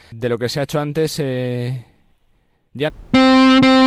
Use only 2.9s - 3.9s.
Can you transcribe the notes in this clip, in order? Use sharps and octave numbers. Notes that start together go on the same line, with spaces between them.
C4
C4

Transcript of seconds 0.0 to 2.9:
de lo que se ha hecho antes eh, ya